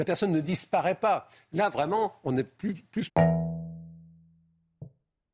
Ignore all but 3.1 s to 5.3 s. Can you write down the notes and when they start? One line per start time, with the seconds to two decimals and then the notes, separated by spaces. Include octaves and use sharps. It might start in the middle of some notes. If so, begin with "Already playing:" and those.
3.16 E2 A#4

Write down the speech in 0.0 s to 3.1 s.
personne ne disparaît pas. Là, vraiment, on est plus, plus